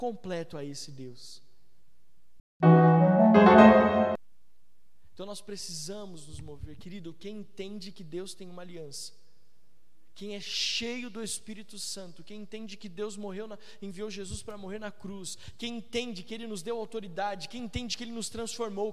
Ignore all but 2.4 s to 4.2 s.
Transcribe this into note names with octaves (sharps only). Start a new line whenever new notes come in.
E3 D#4 F#4
F#3
A3
G#3 G#4 C5
F#4 A4
A3
C5 D#5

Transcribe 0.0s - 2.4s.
completo a esse Deus.